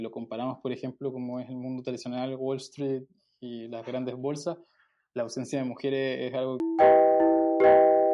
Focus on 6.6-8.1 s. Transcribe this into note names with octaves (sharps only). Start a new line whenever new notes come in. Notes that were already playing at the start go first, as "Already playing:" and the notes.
Already playing: E4
G4 B4 D#5 G5
E4
G4 B4 D#5 G5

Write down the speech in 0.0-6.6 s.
lo comparamos, por ejemplo, como es el mundo tradicional, Wall Street y las grandes bolsas, la ausencia de mujeres es algo